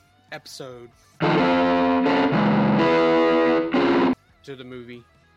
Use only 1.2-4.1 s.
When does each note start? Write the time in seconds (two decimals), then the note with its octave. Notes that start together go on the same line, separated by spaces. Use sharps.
1.22 D#3 F3 A4
1.38 C4 A4
2.06 C4 C#4 A4
2.32 C#3 E3 G#3
2.79 E4 G#4 B4
3.74 C4 C#4 F4 G#4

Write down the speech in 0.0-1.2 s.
episode